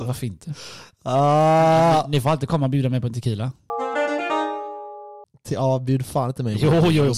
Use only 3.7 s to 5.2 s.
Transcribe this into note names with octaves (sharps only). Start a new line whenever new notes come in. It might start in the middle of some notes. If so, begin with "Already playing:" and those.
Already playing: A#4 F5 G#5 D6
C4
D4
D4
F4
D#4 G#4 D5 G#5 D6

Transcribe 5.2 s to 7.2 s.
Till, ja, bjud fan inte mig. Jo, jo, jo.